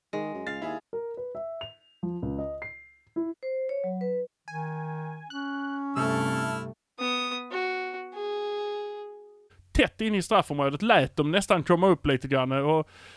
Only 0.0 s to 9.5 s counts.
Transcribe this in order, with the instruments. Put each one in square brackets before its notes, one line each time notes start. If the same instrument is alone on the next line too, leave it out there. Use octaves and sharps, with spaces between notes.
[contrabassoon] D#3 [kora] G#3
[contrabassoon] F#2
[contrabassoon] C#2 [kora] F5 [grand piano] A6
[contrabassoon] D#2 [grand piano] E4 G#4
[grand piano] A#4
B4
E5
F7
F3
C#2
D#5
C7
E4
[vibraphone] C5
C#5
F#3
B4
[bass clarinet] D#3 [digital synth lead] G#5
[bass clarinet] C#4 [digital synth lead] F#6
[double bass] G2 A3 [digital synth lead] C3 [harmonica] E4 A4 F6
[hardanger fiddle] B3 D#6
F#4
G#4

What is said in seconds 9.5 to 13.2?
tätt in i straffområdet, lät dem nästan komma upp lite grann. Och,